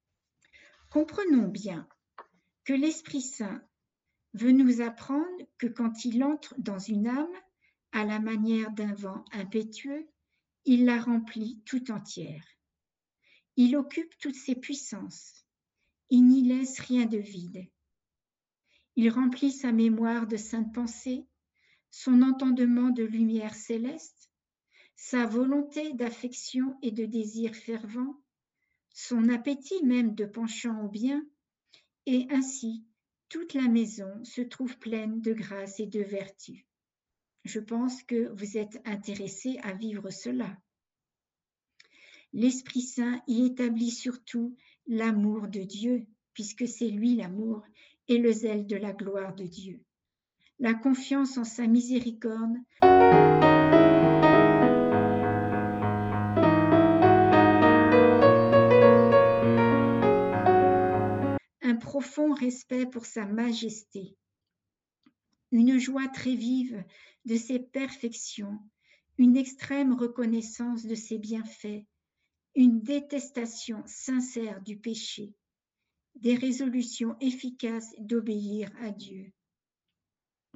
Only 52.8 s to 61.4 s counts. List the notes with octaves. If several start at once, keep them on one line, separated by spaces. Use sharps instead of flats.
F#2 F#4
A#4
D#3 G#4
C#4 D#4
G#3 E4
D#3
D#4
G#3 E4
B3
G#2
G#2
G#2
G#2
G#2
E4
E3 D#4
G#2 E4
G#2 F#4
G#2 D#4
A#3 D#4
A#3 B4
A#2 C#5
A#2 C#5
B4
A#3 C#5
A#3 C#5
A#2
A#4
C#4
F#3 G#4
G#2
F#4
C#4
G#2
C#4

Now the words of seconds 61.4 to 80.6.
un profond respect pour sa majesté, une joie très vive de ses perfections, une extrême reconnaissance de ses bienfaits, une détestation sincère du péché, des résolutions efficaces d'obéir à Dieu.